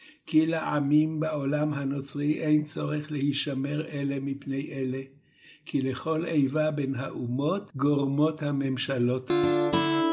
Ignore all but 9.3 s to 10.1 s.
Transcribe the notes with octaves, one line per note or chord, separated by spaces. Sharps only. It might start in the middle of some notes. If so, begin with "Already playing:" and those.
Already playing: D3 F4
D4
D3 E4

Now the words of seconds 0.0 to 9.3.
כי לעמים בעולם הנוצרי אין צורך להישמר אלה מפני אלה, כי לכל איבה בין האומות גורמות הממשלות